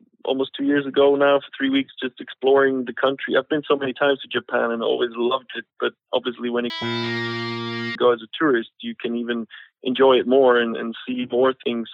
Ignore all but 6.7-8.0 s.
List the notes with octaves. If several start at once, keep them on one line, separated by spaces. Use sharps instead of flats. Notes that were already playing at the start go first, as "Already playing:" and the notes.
Already playing: E4
A#2
A#3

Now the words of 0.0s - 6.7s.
almost two years ago now for three weeks, just exploring the country. I've been so many times to Japan and always loved it, but obviously when you